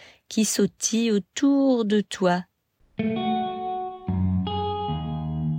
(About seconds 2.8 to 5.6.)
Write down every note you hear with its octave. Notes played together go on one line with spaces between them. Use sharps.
A3
F#4
F#2
G#4
D#2